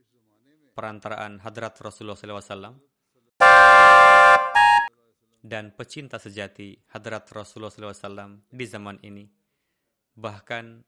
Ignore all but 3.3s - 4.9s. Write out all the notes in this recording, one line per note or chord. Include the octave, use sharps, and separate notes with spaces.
C5 D5 F5 G5
G#5 A#5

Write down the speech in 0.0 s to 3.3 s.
perantaraan hadrat Rasulullah SAW